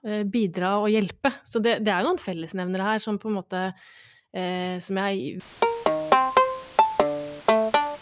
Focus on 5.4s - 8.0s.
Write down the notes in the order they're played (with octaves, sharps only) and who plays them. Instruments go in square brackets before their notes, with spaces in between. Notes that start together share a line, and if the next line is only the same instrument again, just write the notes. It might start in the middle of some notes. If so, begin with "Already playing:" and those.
[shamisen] A#4
D#3
C4
C5
A5
D3
A3
D4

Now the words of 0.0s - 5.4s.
Eh, bidra og hjelpe. Så det, det, er jo noen fellesnevnere her som på en måte eh, Som jeg